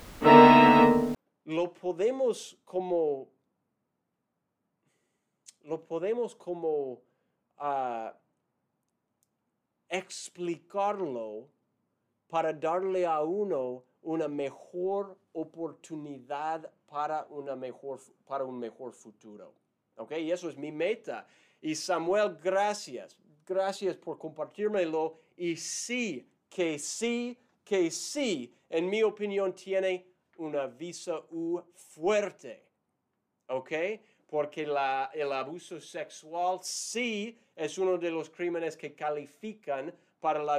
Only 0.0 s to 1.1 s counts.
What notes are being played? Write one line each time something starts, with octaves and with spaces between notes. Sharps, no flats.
D3 D#3 A#3 B3 E5 A#5